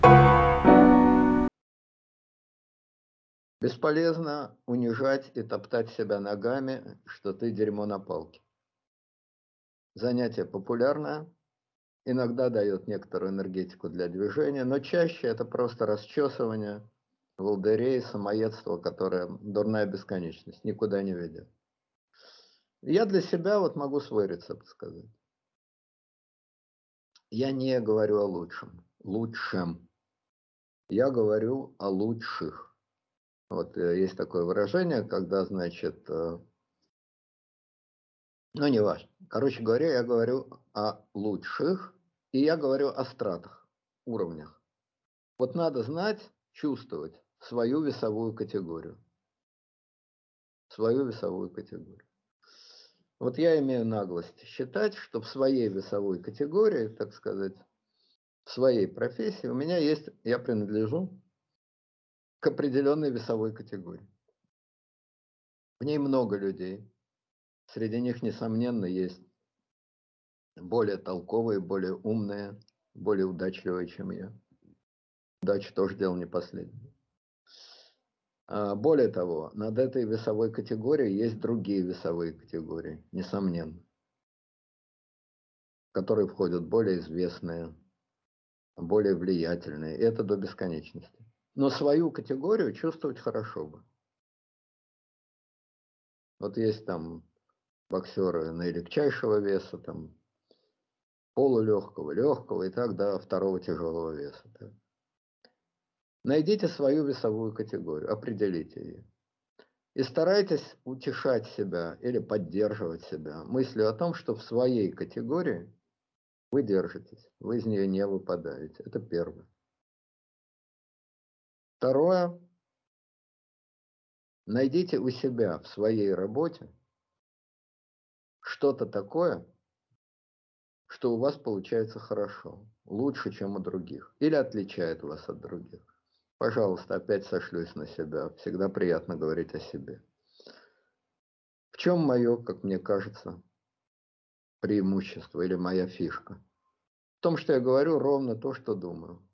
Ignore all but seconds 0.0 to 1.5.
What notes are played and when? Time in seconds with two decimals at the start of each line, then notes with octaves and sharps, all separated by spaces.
0.03 C#2 B4 F#5 C#6
0.65 F#3 B3 D4 F#4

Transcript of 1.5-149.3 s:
Бесполезно унижать и топтать себя ногами, что ты дерьмо на палке. Занятие популярное, иногда дает некоторую энергетику для движения, но чаще это просто расчесывание волдырей, самоедство, которое дурная бесконечность, никуда не ведет. Я для себя вот могу свой рецепт сказать. Я не говорю о лучшем, лучшем. Я говорю о лучших. Вот э, есть такое выражение, когда, значит, э, ну, не важно. Короче говоря, я говорю о лучших, и я говорю о стратах, уровнях. Вот надо знать, чувствовать свою весовую категорию. Свою весовую категорию. Вот я имею наглость считать, что в своей весовой категории, так сказать, в своей профессии у меня есть, я принадлежу к определенной весовой категории. В ней много людей. Среди них, несомненно, есть более толковые, более умные, более удачливые, чем я. Удача тоже дело не последнее. А, более того, над этой весовой категорией есть другие весовые категории, несомненно, в которые входят более известные, более влиятельные. И это до бесконечности. Но свою категорию чувствовать хорошо бы. Вот есть там боксеры наилегчайшего веса, там полулегкого, легкого и так до второго тяжелого веса. Да. Найдите свою весовую категорию, определите ее. И старайтесь утешать себя или поддерживать себя мыслью о том, что в своей категории вы держитесь, вы из нее не выпадаете. Это первое. Второе. Найдите у себя в своей работе что-то такое, что у вас получается хорошо, лучше, чем у других, или отличает вас от других. Пожалуйста, опять сошлюсь на себя. Всегда приятно говорить о себе. В чем мое, как мне кажется, преимущество или моя фишка? В том, что я говорю ровно то, что думаю.